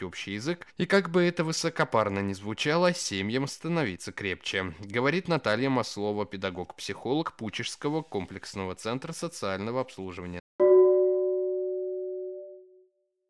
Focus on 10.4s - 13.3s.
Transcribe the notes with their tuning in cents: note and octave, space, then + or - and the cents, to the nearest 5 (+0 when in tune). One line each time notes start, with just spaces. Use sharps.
F#4 +0 D5 +0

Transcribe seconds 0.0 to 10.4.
общий язык, и как бы это высокопарно ни звучало, семьям становиться крепче, говорит Наталья Маслова, педагог-психолог Пучежского комплексного центра социального обслуживания